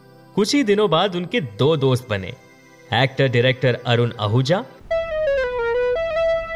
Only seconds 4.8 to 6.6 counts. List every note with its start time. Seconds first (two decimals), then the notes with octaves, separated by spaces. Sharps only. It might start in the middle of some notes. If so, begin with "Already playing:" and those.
4.91 E5
5.11 D#5
5.27 C#5
5.37 C5
5.44 B4
5.59 A#4
5.74 B4
5.96 E5
6.11 D#5
6.16 E5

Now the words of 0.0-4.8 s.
कुछ ही दिनों बाद उनके दो दोस्त बने, एक्टर डायरेक्टर अरुण आहूजा